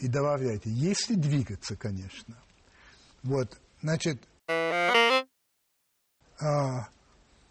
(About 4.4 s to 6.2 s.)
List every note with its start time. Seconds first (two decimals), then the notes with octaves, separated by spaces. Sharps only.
4.49 E3
4.72 F3
4.90 B3
4.94 A#3
5.10 C4